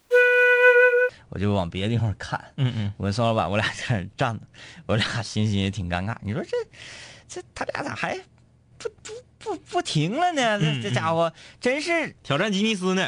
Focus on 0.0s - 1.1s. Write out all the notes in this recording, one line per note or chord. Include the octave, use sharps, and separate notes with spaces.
B4